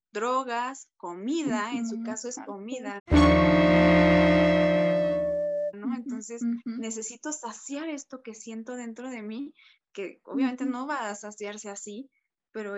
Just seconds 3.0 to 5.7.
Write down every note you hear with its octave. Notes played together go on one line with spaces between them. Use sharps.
D#2 F3 D4 D#4 D5 E5 C#6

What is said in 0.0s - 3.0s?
drogas, comida, en su caso es comida,